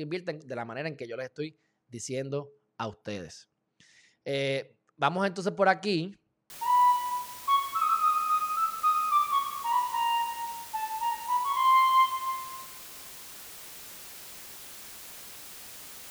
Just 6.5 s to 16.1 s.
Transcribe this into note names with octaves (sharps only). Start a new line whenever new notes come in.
A#5
B5
C#6
E6
D#6
E6
D#6
D#6
E6
D#6
D6
C#6
A#5
B5
A#5
A5
A#5
B5
C#6
C6